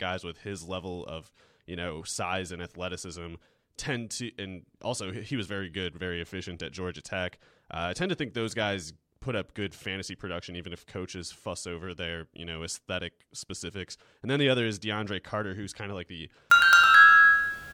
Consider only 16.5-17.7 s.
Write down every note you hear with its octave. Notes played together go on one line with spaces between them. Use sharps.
F6
G6
F6
E6
G#6